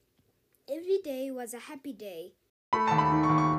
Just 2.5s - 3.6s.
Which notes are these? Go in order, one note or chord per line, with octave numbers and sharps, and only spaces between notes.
A3 B5
D#2 A5
B5
D#3
C#6
D#2
C#6